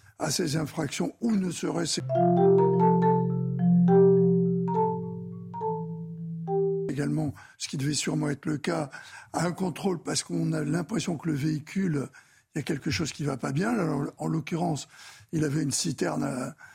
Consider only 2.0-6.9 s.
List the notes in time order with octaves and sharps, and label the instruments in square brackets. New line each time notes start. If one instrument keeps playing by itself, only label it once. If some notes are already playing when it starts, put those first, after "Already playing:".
Already playing: [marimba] C3
E5
F3 F4 F5
G4 G5
C3
A#4 A#5
F3
A4 A5
C3 A4 A5
C3
F3
C3 G4 G5
F3
C3
A#5
A2 A4 A5
A2
A2
A#5
E3 A4 A5
A2
E3
E3 G4 G5